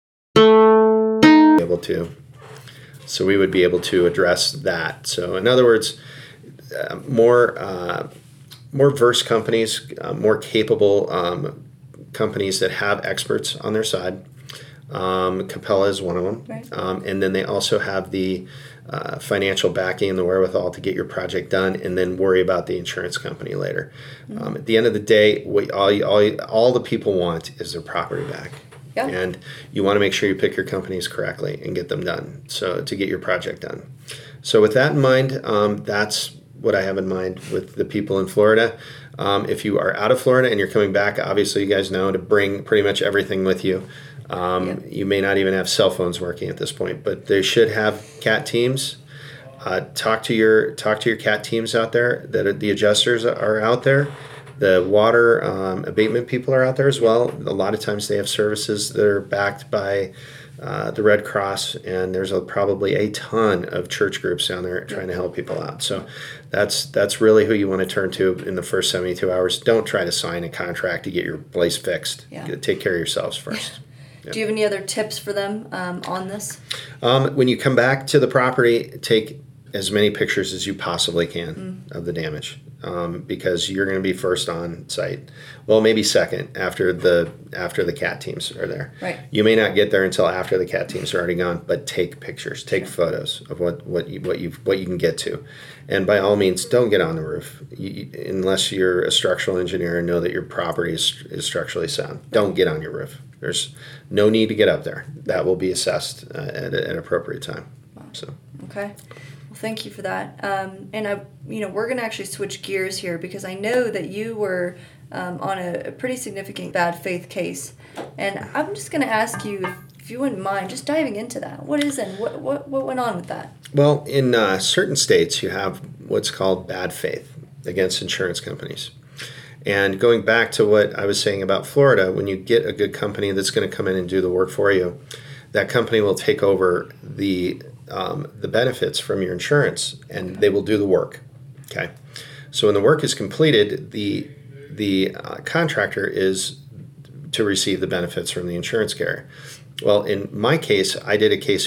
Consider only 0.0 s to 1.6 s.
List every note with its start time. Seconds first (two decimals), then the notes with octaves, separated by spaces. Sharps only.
0.36 A3
1.23 D#4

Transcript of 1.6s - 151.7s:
able to. So we would be able to address that. So in other words, uh, more uh, more versed companies, uh, more capable um, companies that have experts on their side. Um, Capella is one of them, Right. um, and then they also have the uh, financial backing and the wherewithal to get your project done, and then worry about the insurance company later. Um, at the end of the day, what all you, all you, all the people want is their property back. Yeah. And you want to make sure you pick your companies correctly and get them done. So to get your project done. So with that in mind, um, that's what I have in mind with the people in Florida. Um, if you are out of Florida and you're coming back, obviously you guys know to bring pretty much everything with you. Um, Yeah. You may not even have cell phones working at this point, but they should have cat teams. Uh, talk to your talk to your cat teams out there. That the adjusters are out there. The water um, abatement people are out there as well. A lot of times they have services that are backed by uh, the Red Cross, and there's a, probably a ton of church groups down there trying to help people out. So that's that's really who you want to turn to in the first 72 hours. Don't try to sign a contract to get your place fixed. Yeah. Take care of yourselves first. Do you have any other tips for them um, on this? Um, when you come back to the property, take as many pictures as you possibly can of the damage um, because you're going to be first on site. Well, maybe second after the after the cat teams are there. Right. You may not get there until after the cat teams are already gone, but take pictures, take photos of what what you what you what you can get to, and by all means, don't get on the roof you, unless you're a structural engineer and know that your property is, is structurally sound. Don't get on your roof. There's no need to get up there. That will be assessed uh, at a- an appropriate time. So. Okay. Thank you for that. Um, and I, you know, we're going to actually switch gears here because I know that you were um, on a, a pretty significant bad faith case, and I'm just going to ask you if, you wouldn't mind just diving into that. What is and What what what went on with that? Well, in uh, certain states, you have what's called bad faith against insurance companies. And going back to what I was saying about Florida, when you get a good company that's going to come in and do the work for you, that company will take over the um, the benefits from your insurance, and they will do the work. Okay, so when the work is completed, the the uh, contractor is to receive the benefits from the insurance carrier. Well, in my case, I did a case